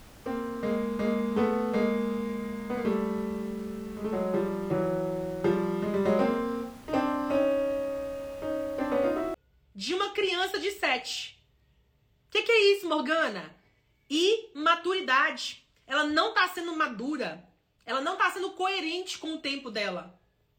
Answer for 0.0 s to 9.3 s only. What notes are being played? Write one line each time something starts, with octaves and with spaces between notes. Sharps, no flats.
A#3 C4
G#3 A#3
G#3 A#3
A3 B3
G#3 A#3
B3
A#3
G3 A3
G#3
A3
F#3 G#3
F3 G3
E3 F#3
F3 G3
G#3
G3
F#3 G#3
A#3 C4
D#4
C4 D4
C#4 D#4
C#4 D#4
C4 D4
B3 C#4
D#4 F4
E4 F#4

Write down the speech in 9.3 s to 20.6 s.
de uma criança de 7. O que, que, é isso, Morgana? Imaturidade. Ela não está sendo madura. Ela não está sendo coerente com o tempo dela.